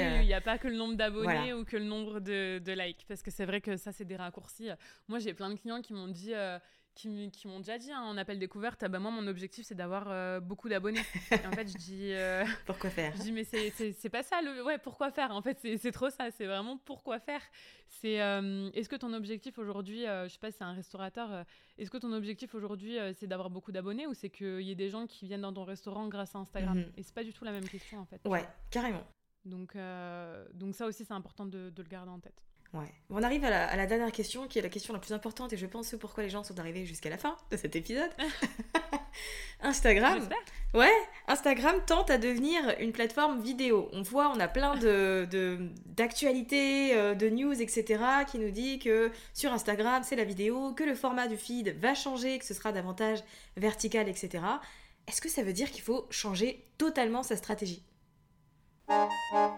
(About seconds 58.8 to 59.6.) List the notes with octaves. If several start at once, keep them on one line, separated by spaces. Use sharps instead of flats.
G#3 D4 G#4 A#5
A#5
G#3 D4 G#4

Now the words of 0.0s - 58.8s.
Euh, il n'y a pas que le nombre d'abonnés ou que le nombre de, de likes, parce que c'est vrai que ça, c'est des raccourcis. Moi, j'ai plein de clients qui m'ont dit, euh, qui, qui m'ont déjà dit hein, en appel découverte, ah bah moi mon objectif c'est d'avoir euh, beaucoup d'abonnés. et en fait je dis... Euh, pourquoi faire Je dis mais c'est pas ça, le... ouais pourquoi faire? En fait c'est trop ça, c'est vraiment pourquoi faire? C'est euh, est-ce que ton objectif aujourd'hui, je sais pas si c'est un restaurateur, est-ce que ton objectif aujourd'hui c'est d'avoir beaucoup d'abonnés ou c'est qu'il y ait des gens qui viennent dans ton restaurant grâce à Instagram? Mhm. Et c'est pas du tout la même question en fait. Ouais, carrément. Donc, donc ça aussi c'est important de, de le garder en tête. Ouais. On arrive à la, dernière question, qui est la question la plus importante, et je pense pourquoi les gens sont arrivés jusqu'à la fin de cet épisode. Instagram. Ouais, Instagram tente à devenir une plateforme vidéo. On voit, on a plein de d'actualités, euh, de, news, etc. qui nous dit que sur Instagram c'est la vidéo, que le format du feed va changer, que ce sera davantage vertical, etc. Est-ce que ça veut dire qu'il faut changer totalement sa stratégie?